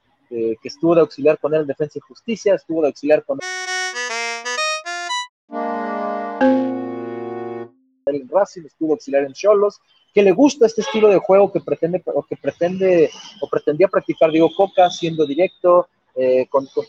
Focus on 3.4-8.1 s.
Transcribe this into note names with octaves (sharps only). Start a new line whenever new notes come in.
F#4
F#4
B3
A#3
B3
D#5
F4
B5
G#3 A#3 D4
A#2 C4 F#4 C5